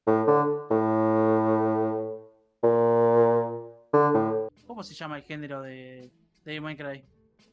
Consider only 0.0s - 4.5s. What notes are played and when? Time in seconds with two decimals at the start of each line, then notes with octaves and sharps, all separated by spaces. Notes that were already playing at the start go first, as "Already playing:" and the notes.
0.07 A2
0.27 D3
0.71 A2
2.63 A#2
3.93 D3
4.14 A2